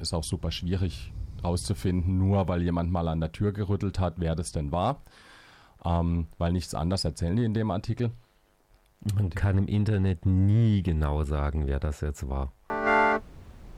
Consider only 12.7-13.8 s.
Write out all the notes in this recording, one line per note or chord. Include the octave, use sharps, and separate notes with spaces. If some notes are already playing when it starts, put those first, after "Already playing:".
Already playing: A3 D4 G4
F5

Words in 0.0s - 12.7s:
Ist auch super schwierig rauszufinden, nur weil jemand mal an der Tür gerüttelt hat, wer das denn war ähm, weil nichts anderes erzählen die in dem Artikel. Man kann im Internet nie genau sagen, wer das jetzt war.